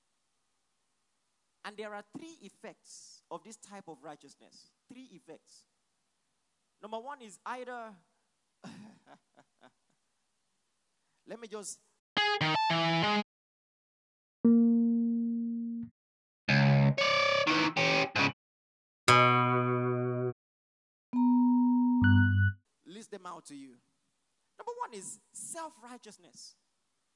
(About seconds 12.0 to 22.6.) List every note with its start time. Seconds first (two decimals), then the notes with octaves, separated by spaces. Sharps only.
12.17 G#4
12.41 D#3
12.55 A5
12.70 E3
13.03 G#3
14.45 A#3
16.49 C#2
16.98 C#5 D5
17.47 D#3 E3
17.77 C#4 G4
18.16 G#2 C#3
19.08 B2
21.13 B3 A#5
22.02 G2 F#6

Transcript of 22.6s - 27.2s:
list them out to you. Number one is self righteousness.